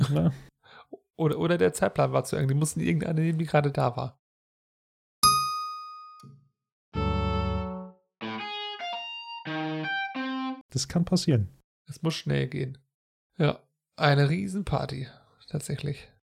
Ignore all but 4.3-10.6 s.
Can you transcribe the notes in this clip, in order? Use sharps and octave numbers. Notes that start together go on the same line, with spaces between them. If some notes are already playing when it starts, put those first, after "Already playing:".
D#6
D2 G2 F#3 A4
A2
G#4
F5
A#5
D#3
G5
C4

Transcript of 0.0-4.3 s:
Ja. oder, oder der Zeitplan war zu eng. Die mussten irgendeine nehmen, die gerade da war.